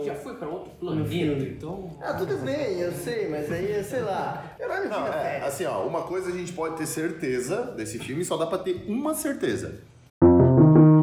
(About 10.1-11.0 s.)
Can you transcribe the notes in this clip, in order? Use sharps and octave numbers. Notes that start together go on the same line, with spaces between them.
F2
C3
D#3
D#3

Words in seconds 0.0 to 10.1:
Já foi pra outro planeta, filme. então. Ah, tudo bem, eu sei, mas aí, sei lá. Eu não Não, é, férias. assim, ó, uma coisa a gente pode ter certeza desse filme, só dá pra ter uma certeza.